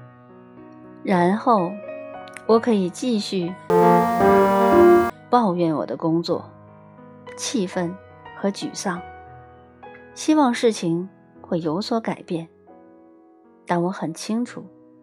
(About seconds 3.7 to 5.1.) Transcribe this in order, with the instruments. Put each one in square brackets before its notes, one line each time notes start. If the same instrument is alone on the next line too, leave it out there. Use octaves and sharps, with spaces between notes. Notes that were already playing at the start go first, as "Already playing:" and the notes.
Already playing: [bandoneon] F3 [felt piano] A4
[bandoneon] A#3
[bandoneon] G3 [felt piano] G4
[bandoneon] A#3
[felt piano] F4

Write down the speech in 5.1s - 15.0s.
抱怨我的工作、气愤和沮丧，希望事情会有所改变。但我很清楚，